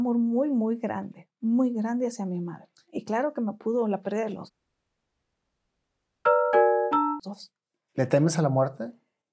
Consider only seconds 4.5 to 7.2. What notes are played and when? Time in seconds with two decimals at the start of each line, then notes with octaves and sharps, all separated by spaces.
6.25 B4 D5 A#5 E6 F6
6.53 F#4 A#4 D5 G#5 G#6
6.91 D4 A5 A#5 E6